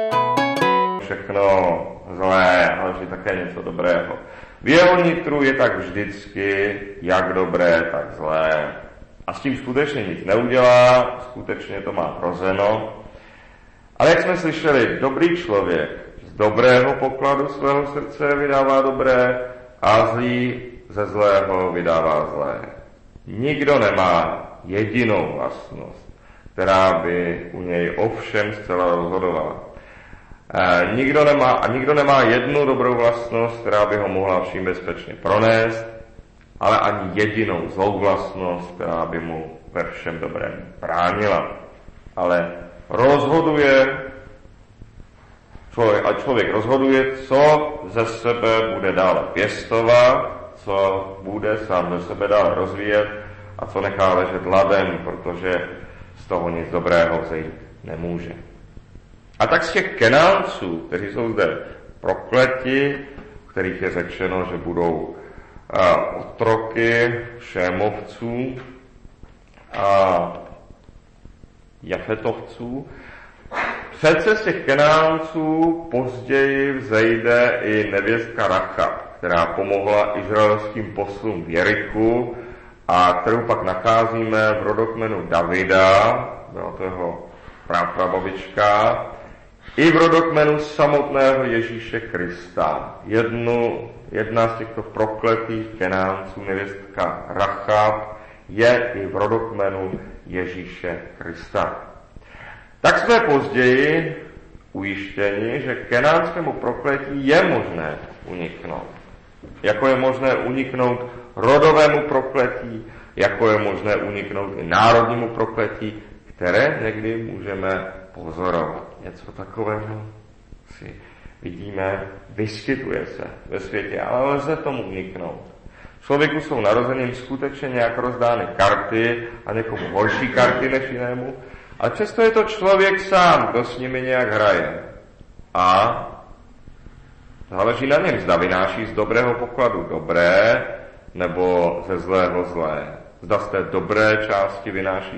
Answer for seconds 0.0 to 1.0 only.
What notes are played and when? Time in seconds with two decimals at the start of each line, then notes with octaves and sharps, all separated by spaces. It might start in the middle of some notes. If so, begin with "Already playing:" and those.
Already playing: A3
0.11 B2 B4
0.37 C#4 C#5
0.56 C#5
0.61 F#3 B4